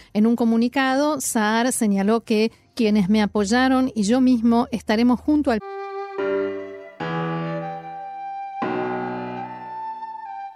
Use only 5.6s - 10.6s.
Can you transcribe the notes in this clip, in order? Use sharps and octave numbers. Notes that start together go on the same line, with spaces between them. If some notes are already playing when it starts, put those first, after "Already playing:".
Already playing: G4
G2 G3 E5
E2 E3 E5
B4
D5
G5
G5
B1 B2
D5
E5
G5
A5
G5